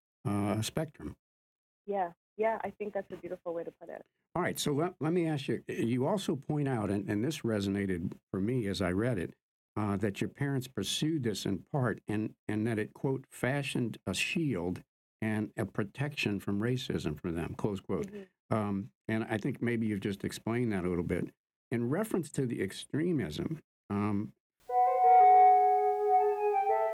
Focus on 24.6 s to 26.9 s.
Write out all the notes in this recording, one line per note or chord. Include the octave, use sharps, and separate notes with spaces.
B4 F#5
C5
B4
A#4
G#4
F#5
A5
G#5
G5
A4 E5